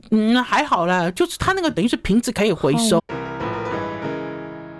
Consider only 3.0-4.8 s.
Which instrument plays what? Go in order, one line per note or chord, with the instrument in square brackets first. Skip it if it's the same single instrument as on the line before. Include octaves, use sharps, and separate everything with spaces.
[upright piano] C2 C3 E3 A#4
A#4
A#1 A2 F3 B4
A#4
B4
A1 G2 E3 G#3
C#3 E3 G#3 A#4